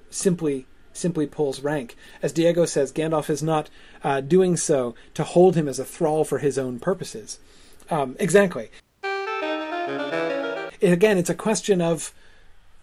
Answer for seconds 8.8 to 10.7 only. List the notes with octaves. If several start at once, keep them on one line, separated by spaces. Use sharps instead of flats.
G4
A4
D#4
D#4
F4
C#3
D4
E3
C#4
A#4
G4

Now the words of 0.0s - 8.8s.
Simply, simply pulls rank. As Diego says, Gandalf is not uh, doing so to hold him as a thrall for his own purposes. Um, exactly.